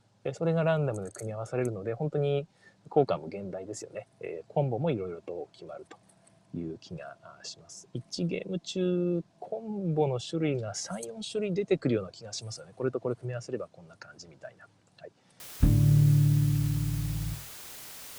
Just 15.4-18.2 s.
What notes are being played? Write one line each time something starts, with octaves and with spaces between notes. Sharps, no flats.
A1 D3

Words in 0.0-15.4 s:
それがランダムで組み合わされるので、本当に効果も現代ですよね。コンボもいろいろと決まるという気がします。1ゲーム中、コンボの種類が3、4種類出てくるような気がしますよね。これとこれ組み合わせればこんな感じみたいな。はい、